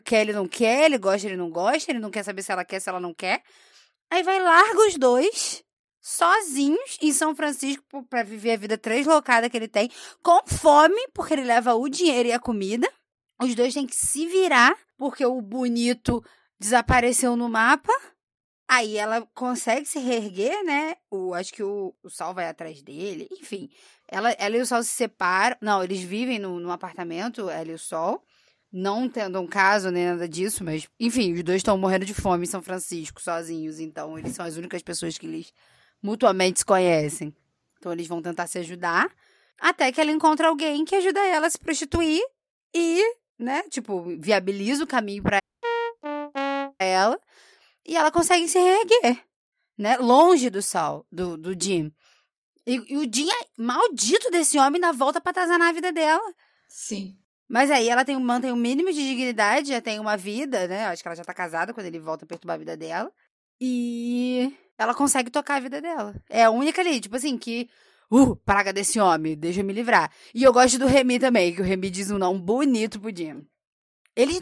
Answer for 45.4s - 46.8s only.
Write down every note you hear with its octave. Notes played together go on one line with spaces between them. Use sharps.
A#4
D4
C#4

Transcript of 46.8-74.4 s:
ela e ela consegue se reerguer, né, longe do Sal, do, do Jim. E, e o Jim é maldito desse homem dá volta pra atazanar a vida dela. Sim. Mas aí ela tem, mantém o um mínimo de dignidade, já tem uma vida, né? Acho que ela já tá casada quando ele volta a perturbar a vida dela. E ela consegue tocar a vida dela. É a única ali, tipo assim, que. Uh, praga desse homem, deixa eu me livrar. E eu gosto do Remy também, que o Remy diz um não bonito pro Jim. Eles